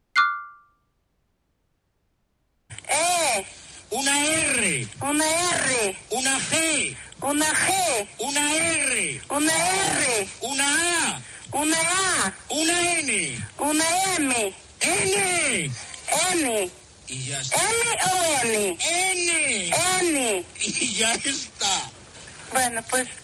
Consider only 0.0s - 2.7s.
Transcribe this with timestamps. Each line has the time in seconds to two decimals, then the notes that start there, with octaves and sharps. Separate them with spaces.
0.16 D6 F6 F#6 C7